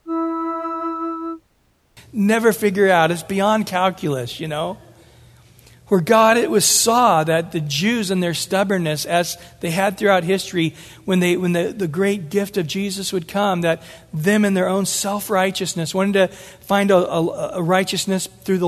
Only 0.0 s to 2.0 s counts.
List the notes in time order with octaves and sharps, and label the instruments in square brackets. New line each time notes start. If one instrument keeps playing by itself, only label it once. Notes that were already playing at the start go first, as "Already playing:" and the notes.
[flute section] E4 E6